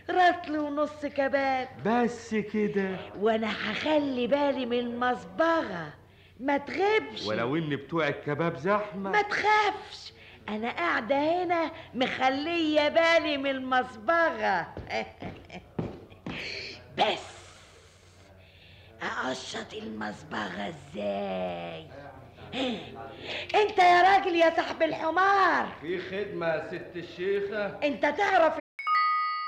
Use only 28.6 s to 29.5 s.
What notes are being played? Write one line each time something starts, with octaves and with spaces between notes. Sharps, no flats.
C#7
D#6
B6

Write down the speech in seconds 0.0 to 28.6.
رطل ونص كباب. بس كده. وأنا هخلي بالي من المصبغة. ما تغيبش. ولو إن بتوع الكباب زحمة. ما تخافش. أنا قاعدة هنا مخلية بالي من المصبغة. بس. اقشط المصبغه إزاي؟ أنت يا راجل يا صاحب الحمار. في خدمة يا ست الشيخة. أنت تعرف